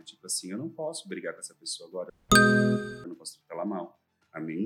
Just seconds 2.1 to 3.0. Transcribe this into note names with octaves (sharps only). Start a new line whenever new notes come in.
B2 G#3 D#6 G6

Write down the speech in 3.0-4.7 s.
eu não posso tratar ela mal. A minha